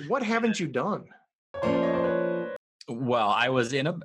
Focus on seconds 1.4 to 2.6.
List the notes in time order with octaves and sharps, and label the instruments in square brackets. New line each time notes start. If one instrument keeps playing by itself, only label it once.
[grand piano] C#5
[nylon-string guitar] F3 A#3 C#4 [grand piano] C5 D5
[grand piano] C5 D5
C#5 D#5
C5 D5
B4 C#5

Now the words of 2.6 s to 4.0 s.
Well, I was in a.